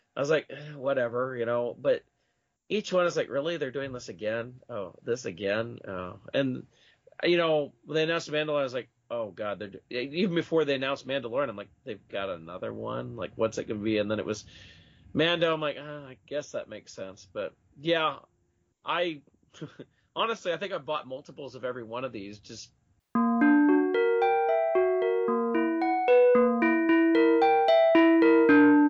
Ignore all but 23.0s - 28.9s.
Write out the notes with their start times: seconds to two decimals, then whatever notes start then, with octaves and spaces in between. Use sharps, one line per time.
23.15 A#3
23.41 D4
23.69 F#4
23.94 A#4
24.22 G5
24.49 E5
24.75 F#4
25.02 A#4
25.28 A#3
25.55 E4
25.82 F#5
26.08 B4
26.35 A#3
26.62 E4
26.89 E4
27.15 A#4
27.42 G5
27.68 E5
27.95 E4
28.22 A#4
28.49 D4